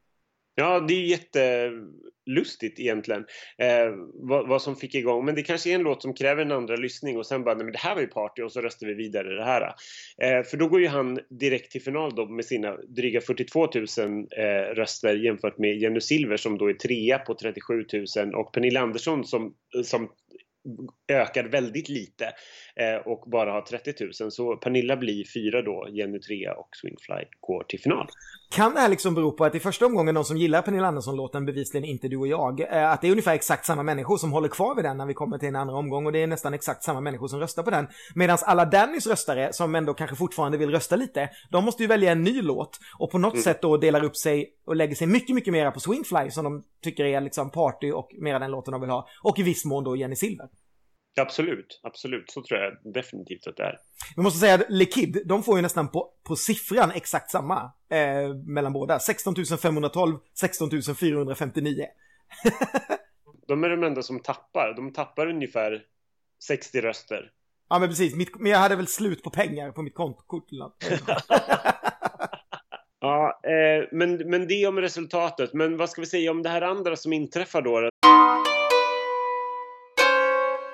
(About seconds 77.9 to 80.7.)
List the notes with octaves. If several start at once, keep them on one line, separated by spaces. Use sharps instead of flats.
B3 D#4 C6 F6
D5
B4
C#4 F4 C5 C#5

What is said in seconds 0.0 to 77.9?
Ja, det är jättelustigt egentligen eh, vad, vad, som fick igång. Men det kanske är en låt som kräver en andra lyssning och sen bara, nej men det här var ju party och så röstar vi vidare det här. Eh, för då går ju han direkt till final då med sina dryga 42 000 eh, röster jämfört med Jenny Silver som då är trea på 37 000 och Pernilla Andersson som, eh, som ökar väldigt lite eh, och bara har 30 000. Så Pernilla blir fyra då, Jenny trea och Swingfly går till final. Kan det här liksom bero på att i första omgången de som gillar Pernilla Andersson-låten, bevisligen inte du och jag, eh, att det är ungefär exakt samma människor som håller kvar vid den när vi kommer till en andra omgång och det är nästan exakt samma människor som röstar på den. Medan alla Dannys röstare, som ändå kanske fortfarande vill rösta lite, de måste ju välja en ny låt och på något mm. sätt då delar upp sig och lägger sig mycket, mycket mera på Swingfly som de tycker är liksom party och mera den låten de vill ha. Och i viss mån då Jenny Silver. Absolut, absolut. Så tror jag definitivt att det är. Vi måste säga att Lekid, de får ju nästan på, på siffran exakt samma eh, mellan båda. 16 512, 16 459. de är de enda som tappar. De tappar ungefär 60 röster. Ja, men precis. Mitt, men jag hade väl slut på pengar på mitt kontokort. Ja, eh, men, men det om resultatet. Men vad ska vi säga om det här andra som inträffar då?